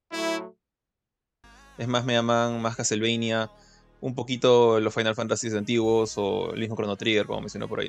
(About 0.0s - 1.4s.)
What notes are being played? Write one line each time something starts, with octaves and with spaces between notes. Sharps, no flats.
A2 F#3 A3 E4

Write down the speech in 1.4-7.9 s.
Es más Mega Man, más Castlevania, un poquito los Final Fantasy antiguos o el mismo Chrono Trigger, como mencionó por ahí,